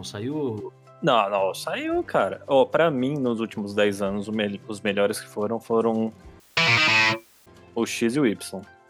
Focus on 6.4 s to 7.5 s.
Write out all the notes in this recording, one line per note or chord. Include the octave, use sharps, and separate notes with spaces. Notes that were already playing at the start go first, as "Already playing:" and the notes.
E3
A#2
D#3
A2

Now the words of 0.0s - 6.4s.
Saiu. Não, não, saiu, cara. Ó, pra mim, nos últimos 10 anos, os melhores que foram foram